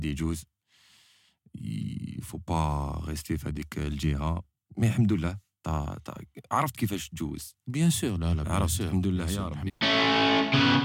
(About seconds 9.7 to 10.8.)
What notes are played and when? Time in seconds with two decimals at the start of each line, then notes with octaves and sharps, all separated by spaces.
9.83 A3 C#4
10.54 C#3 B3